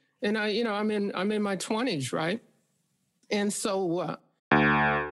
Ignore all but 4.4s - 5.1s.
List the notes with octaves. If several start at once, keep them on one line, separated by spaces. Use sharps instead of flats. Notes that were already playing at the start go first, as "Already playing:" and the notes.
D2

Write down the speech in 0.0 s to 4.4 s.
and I, you know, I'm in I'm in my 20s, right? And so uh,